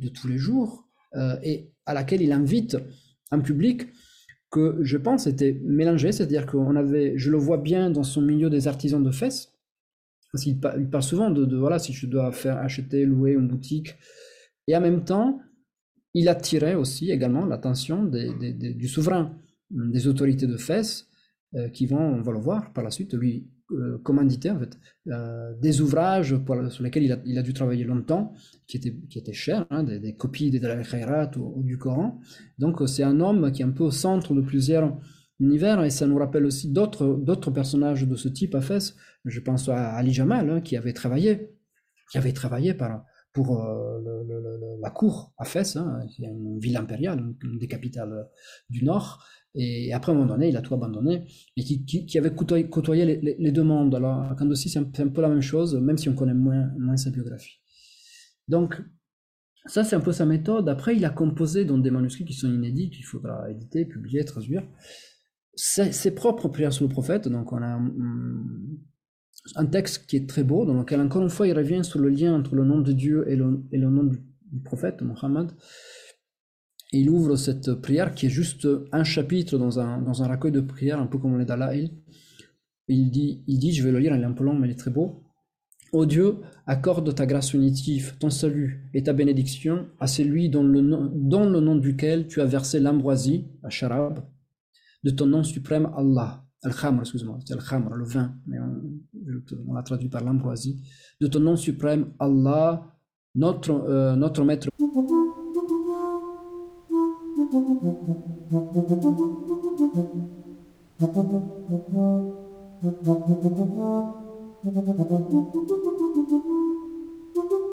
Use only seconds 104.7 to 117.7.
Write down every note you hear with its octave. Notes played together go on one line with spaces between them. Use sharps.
D4
C4
E4
F4
E4
F4
E4
D4
C4
C4
F3
E3
E3
F3
F3
D4
E4
F4
F4
D4
F3
E3
G3
G3
F3
G3
F3
E3
F3
F3
G3
A3
G3
G3
G3
E3
F3
D4
E4
G4
F4
E4
D4
D4
E4
F4
G4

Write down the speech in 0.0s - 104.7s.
de tous les jours euh, et à laquelle il invite un public que je pense était mélangé, c'est-à-dire qu'on avait, je le vois bien dans son milieu des artisans de fesses, parce qu'il parle souvent de, voilà, si je dois faire acheter, louer une boutique, et en même temps, il attirait aussi également l'attention du souverain, des autorités de Fès, euh, qui vont, on va le voir par la suite, lui euh, commanditer en fait, euh, des ouvrages sur lesquels il a, dû travailler longtemps, qui étaient, chers, hein, des, copies des Khairat ou, du Coran. Donc c'est un homme qui est un peu au centre de plusieurs univers et ça nous rappelle aussi d'autres personnages de ce type à Fès. Je pense à Ali Jamal hein, qui avait travaillé, qui avait travaillé pour euh, la cour à Fès, hein, qui est une ville impériale, une, des capitales euh, du Nord. Et après, à un moment donné, il a tout abandonné, et qui, avait côtoyé, les, deux mondes. Alors, aussi, c'est un, peu la même chose, même si on connaît moins, sa biographie. Donc, ça, c'est un peu sa méthode. Après, il a composé dans des manuscrits qui sont inédits, qu'il faudra éditer, publier, traduire, ses, propres prières sur le prophète. Donc, on a hum, un texte qui est très beau, dans lequel encore une fois il revient sur le lien entre le nom de Dieu et le nom du, prophète Mohammed. Il ouvre cette prière qui est juste un chapitre dans un, dans un recueil de prières, un peu comme les Dalaïl. Il dit, il dit, je vais le lire, il est un peu long, mais il est très beau. Ô Dieu, accorde ta grâce unitive, ton salut et ta bénédiction à celui dont le nom, dont le nom duquel tu as versé l'ambroisie, à Sharab, de ton nom suprême Allah Al-Khamr, excuse-moi, c'est Al-Khamr, le vin, mais on, l'a traduit par l'ambroisie, de ton nom suprême, Allah, notre, euh, notre maître